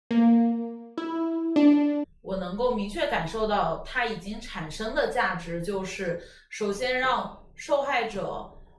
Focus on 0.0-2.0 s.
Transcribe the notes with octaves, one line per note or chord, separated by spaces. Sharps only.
A#3
E4
D4